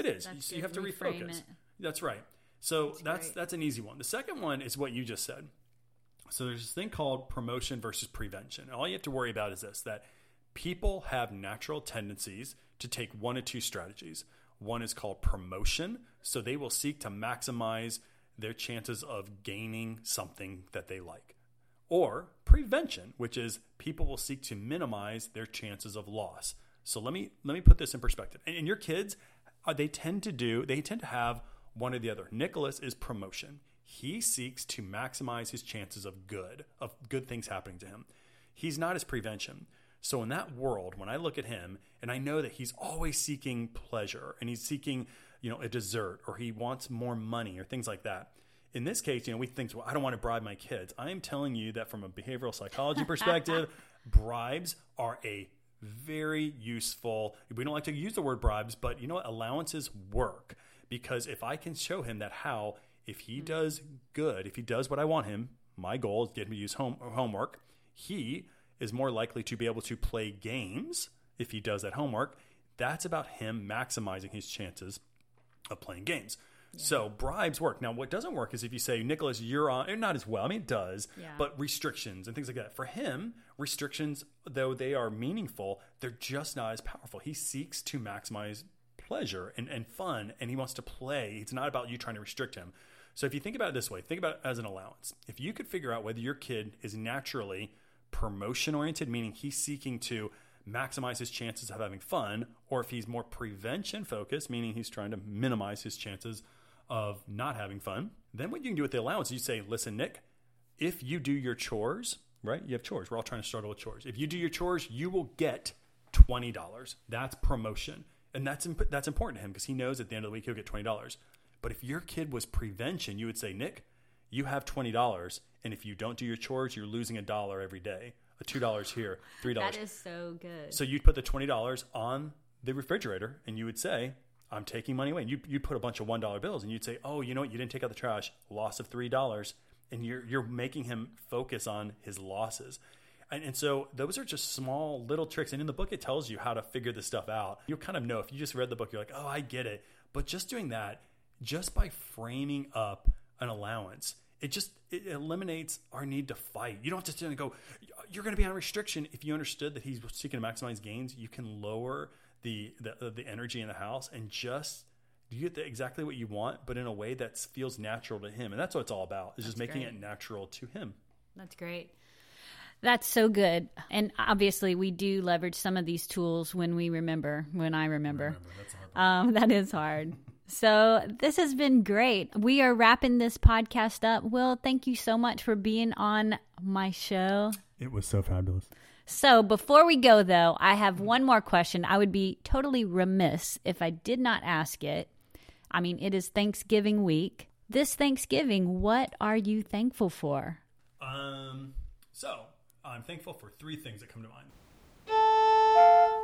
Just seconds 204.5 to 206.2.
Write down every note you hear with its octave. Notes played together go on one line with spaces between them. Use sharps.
A4
F5